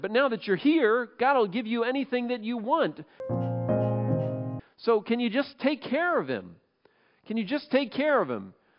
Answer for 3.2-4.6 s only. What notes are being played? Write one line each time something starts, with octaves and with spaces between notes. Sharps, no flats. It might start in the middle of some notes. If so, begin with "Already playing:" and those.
Already playing: C5
A#2 F3 C4
A#2 G#3 C4 D#5
C3 D#3 C4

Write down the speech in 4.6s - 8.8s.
So can you just take care of him? Can you just take care of him?